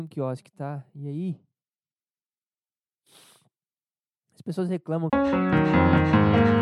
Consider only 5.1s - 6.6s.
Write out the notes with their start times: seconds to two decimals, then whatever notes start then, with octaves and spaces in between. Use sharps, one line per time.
5.13 C#4
5.33 F#3
5.52 D#3
5.73 F2
5.93 D#3
6.13 G#2
6.34 A#3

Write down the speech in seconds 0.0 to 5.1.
um quiosque, tá? E aí? As pessoas reclamam